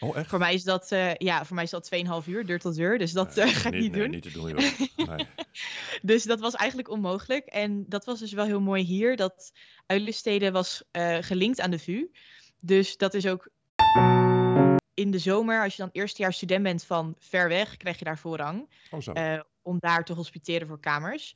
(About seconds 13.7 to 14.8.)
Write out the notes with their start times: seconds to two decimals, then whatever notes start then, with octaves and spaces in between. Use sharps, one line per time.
13.79 A5
13.95 B2 F#3
14.56 C#3 F#3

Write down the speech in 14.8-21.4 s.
in de zomer, als je dan eerstejaars student bent van ver weg, krijg je daar voorrang. Oh, zo. Uh, om daar te hospiteren voor kamers.